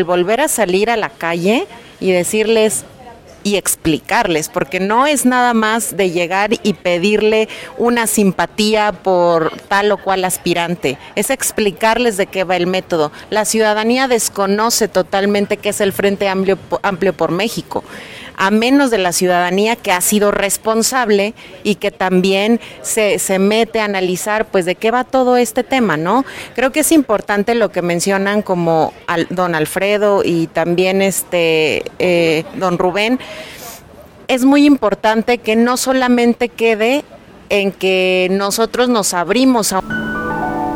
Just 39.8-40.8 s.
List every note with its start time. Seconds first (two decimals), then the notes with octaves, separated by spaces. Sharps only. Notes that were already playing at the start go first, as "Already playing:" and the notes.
Already playing: A3 D4 E6
39.89 E2 F#6
40.15 E3 D6
40.30 A5
40.42 D4 F#5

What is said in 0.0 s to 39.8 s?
volver a salir a la calle y decirles, y explicarles, porque no es nada más de llegar y pedirle una simpatía por tal o cual aspirante, es explicarles de qué va el método. La ciudadanía desconoce totalmente qué es el Frente Amplio, Amplio por México a menos de la ciudadanía que ha sido responsable y que también se, se mete a analizar pues de qué va todo este tema, ¿no? Creo que es importante lo que mencionan como al, don Alfredo y también este eh, don Rubén. Es muy importante que no solamente quede en que nosotros nos abrimos a